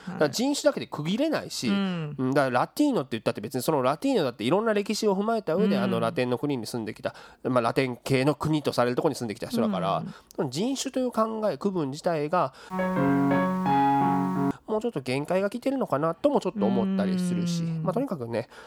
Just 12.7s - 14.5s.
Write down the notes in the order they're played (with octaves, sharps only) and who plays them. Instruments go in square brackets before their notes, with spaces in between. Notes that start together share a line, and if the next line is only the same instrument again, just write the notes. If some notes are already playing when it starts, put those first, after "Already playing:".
Already playing: [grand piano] F#3
C#5
C#3 C5
F#3 C#5
C#3 G#5
F#3
C#3